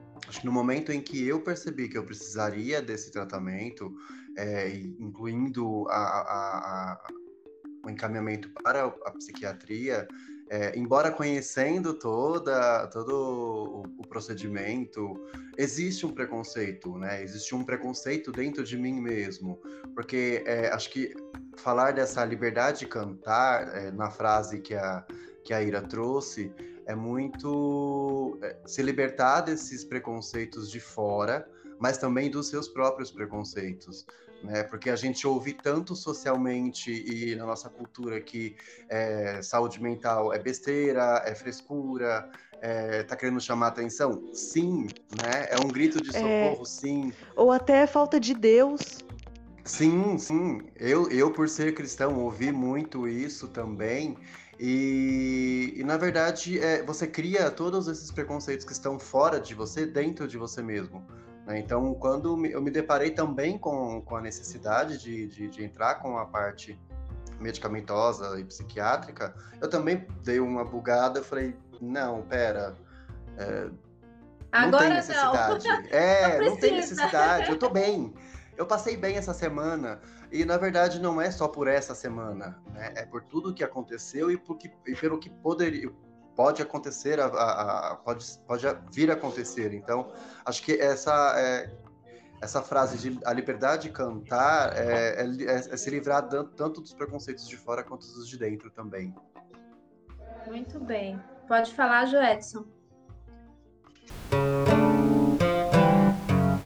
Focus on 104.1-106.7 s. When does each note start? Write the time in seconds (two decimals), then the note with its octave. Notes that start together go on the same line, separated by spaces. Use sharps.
104.32 C#3
104.66 C#3 A3 D4
105.40 F3
105.72 D3 E3 G3
106.29 F#2 C#3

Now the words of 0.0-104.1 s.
no momento em que eu percebi que eu precisaria desse tratamento, é, incluindo a, a, a, o encaminhamento para a psiquiatria, é, embora conhecendo toda, todo o, o, procedimento, existe um preconceito, né? Existe um preconceito dentro de mim mesmo, porque é, acho que falar dessa liberdade de cantar é, na frase que a que a Ira trouxe é muito é, se libertar desses preconceitos de fora mas também dos seus próprios preconceitos, né? Porque a gente ouve tanto socialmente e na nossa cultura que é, saúde mental é besteira, é frescura, é, tá querendo chamar atenção? Sim, né? É um grito de é. socorro, é... sim. Ou até falta de Deus. Sim, sim. Eu, eu, por ser cristão, ouvi muito isso também. E, e na verdade, é, você cria todos esses preconceitos que estão fora de você, dentro de você mesmo. Né? Então, quando eu me deparei também com, com a necessidade de, de, de entrar com a parte medicamentosa e psiquiátrica, eu também dei uma bugada, falei, não, pera, é, Agora não tem necessidade. Não. É, não, não tem necessidade, eu tô bem. Eu passei bem essa semana, e na verdade não é só por essa semana, né? É por tudo que aconteceu e, por que, e pelo que poderia, pode acontecer, a, a, a, pode, pode vir a acontecer. Então, acho que essa é, essa frase de a liberdade de cantar é, é, é, é se livrar tanto dos preconceitos de fora quanto dos de dentro também. Muito bem. Pode falar, Joedson.